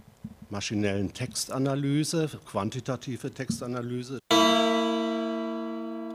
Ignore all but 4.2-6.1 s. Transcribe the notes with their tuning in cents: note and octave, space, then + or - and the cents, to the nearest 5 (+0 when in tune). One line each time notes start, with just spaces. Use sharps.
A#3 -35 E4 +0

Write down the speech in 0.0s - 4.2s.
maschinellen Textanalyse, quantitative Textanalyse.